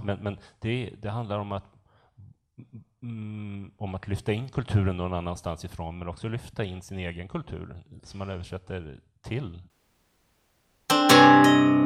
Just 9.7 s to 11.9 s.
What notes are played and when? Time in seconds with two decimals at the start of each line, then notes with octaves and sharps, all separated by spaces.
10.90 C4 D4
11.09 G2 C3 C#5 D5 G#5
11.44 D#5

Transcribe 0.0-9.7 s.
men, men det, det handlar om att, mm, om att lyfta in kulturen någon annanstans ifrån, men också lyfta in sin egen kultur som man översätter till.